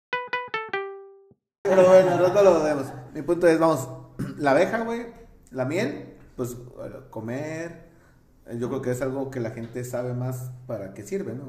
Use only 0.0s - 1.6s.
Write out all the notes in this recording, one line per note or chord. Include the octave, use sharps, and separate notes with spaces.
B4
B4
A4
G4